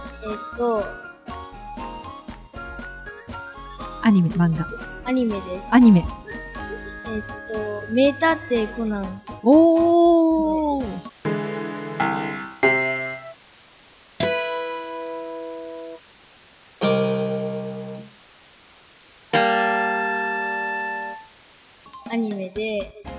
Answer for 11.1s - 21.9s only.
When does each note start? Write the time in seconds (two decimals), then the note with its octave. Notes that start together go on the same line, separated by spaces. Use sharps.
11.25 D3 E3 G#3
12.00 C2
12.63 C3 E5 C7
14.20 E4 B4
16.82 C2 D#3 D#4 A#4 D#5 D6
19.33 G3 A#3 A5